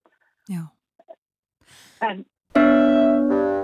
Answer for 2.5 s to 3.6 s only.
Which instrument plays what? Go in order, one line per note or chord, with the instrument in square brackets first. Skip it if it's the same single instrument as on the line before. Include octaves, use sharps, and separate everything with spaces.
[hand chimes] B3 D4 C#5 [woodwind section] E5
[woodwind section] G2